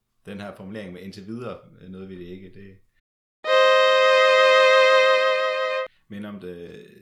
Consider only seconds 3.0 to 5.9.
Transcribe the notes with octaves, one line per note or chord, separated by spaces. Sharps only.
C5 D#5